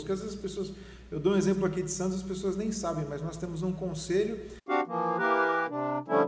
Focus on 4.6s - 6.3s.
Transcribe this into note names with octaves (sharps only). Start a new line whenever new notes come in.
C4 D4 F#4 G4 F5 F#5
E3 F3 A#3
E3 A#3 G4 A#4 B4
C3 D4
D3 F3 G3 A3 C#4 E4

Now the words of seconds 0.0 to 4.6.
Porque às vezes as pessoas, eu dou um exemplo aqui de Santos, as pessoas nem sabem, mas nós temos um conselho